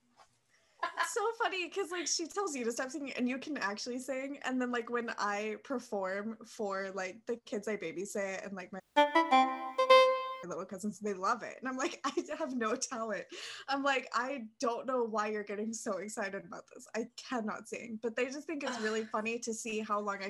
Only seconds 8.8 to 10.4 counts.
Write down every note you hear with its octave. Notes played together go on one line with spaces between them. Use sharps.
D4
E4
C4
C5
C5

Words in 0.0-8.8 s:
so funny because like she tells you to stop singing and you can actually sing and then like when i perform for like the kids i babysit and like my